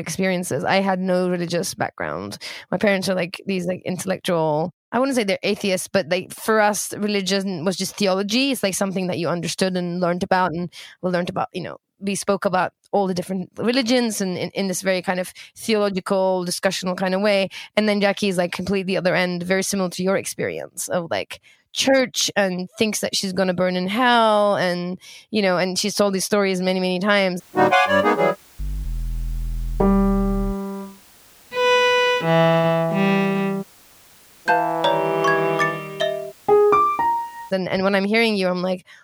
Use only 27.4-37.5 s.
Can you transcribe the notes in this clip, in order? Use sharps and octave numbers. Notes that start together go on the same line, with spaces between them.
A2 D3 G3 A#3 D#4 F#4
C#5 F5 F#5 G#5 C6 D6
G2 G3 C#5 D5
G#3 A#3 B3 D#4 G#4
E3 F#3 G3 G#4
G1
E1
G3
B4
E3
G3
E3 B4 F5 A5 G6
D#3 G3 G4 C#5 D5 A#5
C#6 G#6
D6 A6 C#7
D#5 E5 G7
G#4
D6
A#5